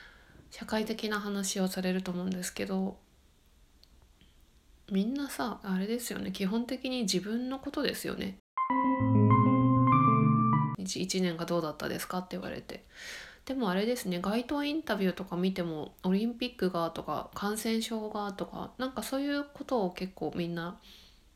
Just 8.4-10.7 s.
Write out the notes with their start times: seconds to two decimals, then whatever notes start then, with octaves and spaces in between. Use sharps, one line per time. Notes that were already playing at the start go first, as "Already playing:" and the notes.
8.57 C6
8.70 C4 B5
8.84 C4
9.00 A2
9.15 G#3
9.30 B2 C6
9.46 C4
9.61 B2
9.77 B2
9.87 C6
9.92 D3 D6
10.08 A3
10.23 D3
10.39 D3
10.53 D3 B5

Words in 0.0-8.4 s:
社会的な話をされると思うんですけどみんなさあれですよね基本的に自分のことですよね。